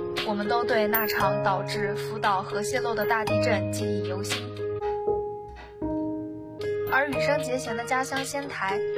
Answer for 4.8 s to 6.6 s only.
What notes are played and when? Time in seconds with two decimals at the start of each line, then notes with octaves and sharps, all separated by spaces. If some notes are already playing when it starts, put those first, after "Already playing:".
Already playing: G#4
5.07 G#4
5.82 D#4